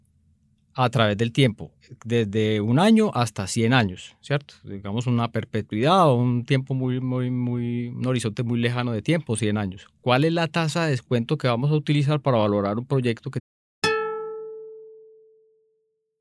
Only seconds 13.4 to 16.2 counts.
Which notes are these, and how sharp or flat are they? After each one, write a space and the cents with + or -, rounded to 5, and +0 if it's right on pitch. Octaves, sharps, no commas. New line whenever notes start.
A4 +0 G#5 +45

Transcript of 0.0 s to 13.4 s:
a través del tiempo, desde un año hasta 100 años, ¿cierto? Digamos una perpetuidad o un tiempo muy, muy, muy, un horizonte muy lejano de tiempo, 100 años. ¿Cuál es la tasa de descuento que vamos a utilizar para valorar un proyecto que